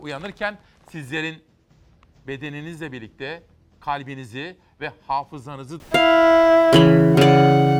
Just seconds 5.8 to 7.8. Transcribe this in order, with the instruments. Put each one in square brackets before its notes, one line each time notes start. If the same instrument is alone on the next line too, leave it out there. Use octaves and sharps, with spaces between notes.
[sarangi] E4 [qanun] F5
[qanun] C#3 E3 B5
[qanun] C#3 D5 [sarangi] F#5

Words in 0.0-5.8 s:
uyanırken sizlerin bedeninizle birlikte kalbinizi ve hafızanızı